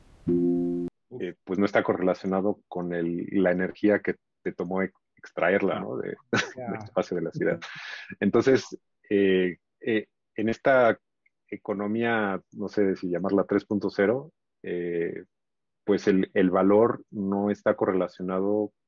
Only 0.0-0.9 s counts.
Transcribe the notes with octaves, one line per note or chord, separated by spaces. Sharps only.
F3 C4 F4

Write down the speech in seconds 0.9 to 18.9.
eh, pues no está correlacionado con la energía que te tomó extraerla, ¿no? De, del espacio de la ciudad. Entonces, eh, en esta economía, no sé si llamarla 3.0, eh, pues el, el, valor no está correlacionado